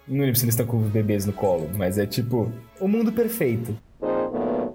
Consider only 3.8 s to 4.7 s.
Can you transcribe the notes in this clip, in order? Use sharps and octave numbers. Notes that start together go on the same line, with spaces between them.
A#2 F3 C4 D#4 G#4 C5
A#2 D#3 F#3 A3 B3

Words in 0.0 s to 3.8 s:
Não lembro se eles estão com os bebês no colo, mas é tipo. O mundo perfeito.